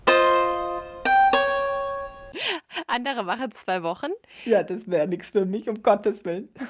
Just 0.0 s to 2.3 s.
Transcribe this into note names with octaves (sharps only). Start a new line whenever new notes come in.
F4 C5 D#5
G5
C#5